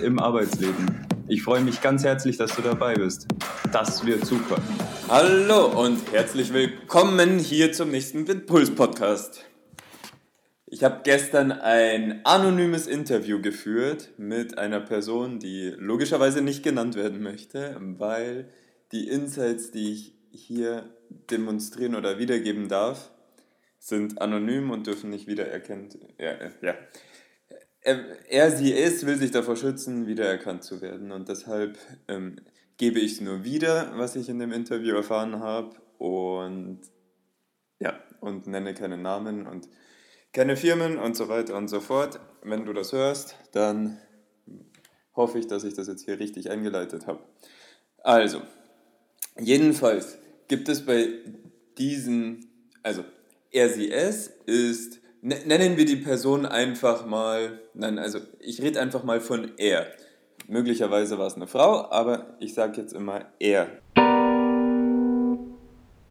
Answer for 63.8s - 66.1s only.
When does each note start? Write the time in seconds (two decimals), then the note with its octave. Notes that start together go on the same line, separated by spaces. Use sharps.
63.97 B3 G4 A#4 B4 D5 A#5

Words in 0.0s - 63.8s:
im Arbeitsleben. Ich freue mich ganz herzlich, dass du dabei bist. Das wird super. Hallo und herzlich willkommen hier zum nächsten Bitpuls Podcast. Ich habe gestern ein anonymes Interview geführt mit einer Person, die logischerweise nicht genannt werden möchte, weil die Insights, die ich hier demonstrieren oder wiedergeben darf, sind anonym und dürfen nicht wiedererkannt. Ja, ja. Er, sie, es will sich davor schützen, wiedererkannt zu werden. Und deshalb ähm, gebe ich nur wieder, was ich in dem Interview erfahren habe. Und ja, und nenne keine Namen und keine Firmen und so weiter und so fort. Wenn du das hörst, dann hoffe ich, dass ich das jetzt hier richtig eingeleitet habe. Also, jedenfalls gibt es bei diesen, also er, sie, es ist, nennen wir die Person einfach mal, nein, also ich rede einfach mal von er. Möglicherweise war es eine Frau, aber ich sage jetzt immer er